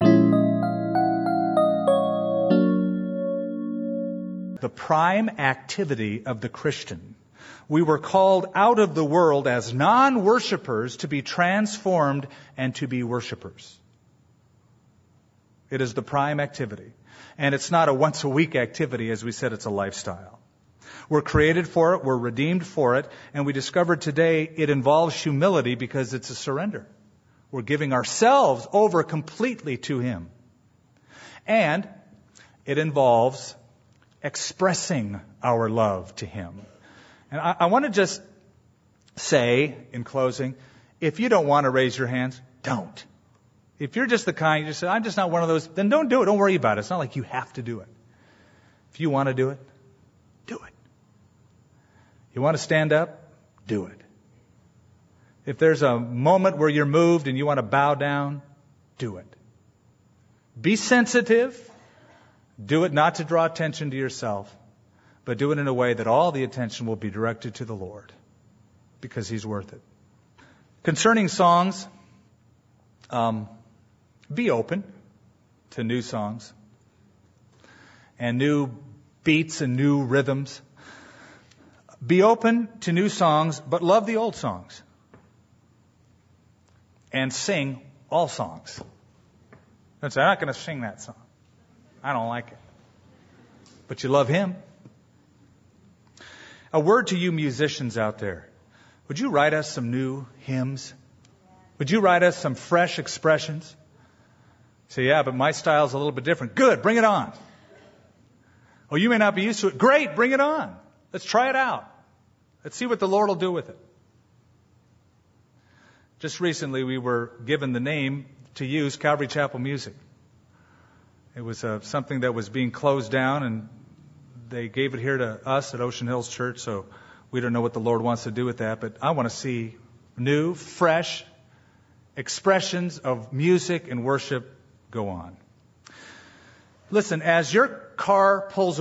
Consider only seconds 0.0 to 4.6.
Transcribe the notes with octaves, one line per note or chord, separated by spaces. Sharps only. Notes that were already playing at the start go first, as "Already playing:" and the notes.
A#2 F3 G#3 C#4 E4 E5
D#5
F5
F#5
F5
D#5
C#5
F#3 A#3 D4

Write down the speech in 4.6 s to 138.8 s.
the prime activity of the Christian we were called out of the world as non-worshippers to be transformed and to be worshippers. It is the prime activity. And it's not a once a week activity, as we said, it's a lifestyle. We're created for it, we're redeemed for it, and we discovered today it involves humility because it's a surrender. We're giving ourselves over completely to Him. And it involves expressing our love to Him. And I, I want to just say in closing, if you don't want to raise your hands, don't. If you're just the kind, you just say, I'm just not one of those, then don't do it. Don't worry about it. It's not like you have to do it. If you want to do it, do it. You want to stand up? Do it. If there's a moment where you're moved and you want to bow down, do it. Be sensitive. Do it not to draw attention to yourself, but do it in a way that all the attention will be directed to the Lord because He's worth it. Concerning songs, um, be open to new songs and new beats and new rhythms. Be open to new songs, but love the old songs. And sing all songs. I'm not going to sing that song. I don't like it. But you love Him. A word to you musicians out there. Would you write us some new hymns? Would you write us some fresh expressions? Say, yeah, but my style's a little bit different. Good, bring it on. Oh, you may not be used to it. Great, bring it on. Let's try it out. Let's see what the Lord will do with it. Just recently, we were given the name to use Calvary Chapel Music. It was uh, something that was being closed down, and they gave it here to us at Ocean Hills Church, so we don't know what the Lord wants to do with that, but I want to see new, fresh expressions of music and worship go on. Listen, as your car pulls